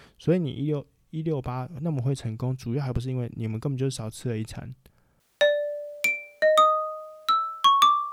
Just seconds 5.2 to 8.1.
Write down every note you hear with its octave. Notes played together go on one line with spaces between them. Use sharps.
D5
D7
D#5
D#6
E6
C#6
D6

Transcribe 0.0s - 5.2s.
所以你一六一六八那么会成功，主要还不是因为你们根本就是少吃了一餐。